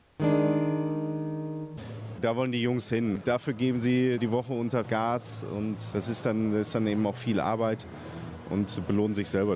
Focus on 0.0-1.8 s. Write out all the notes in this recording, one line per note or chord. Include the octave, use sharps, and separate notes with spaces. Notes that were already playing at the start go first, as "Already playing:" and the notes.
D#3 G#3 D4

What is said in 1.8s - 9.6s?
da wollen die Jungs hin. Dafür geben sie die Woche unter Gas und das ist dann, das ist dann eben auch viel Arbeit und belohnen sich selber.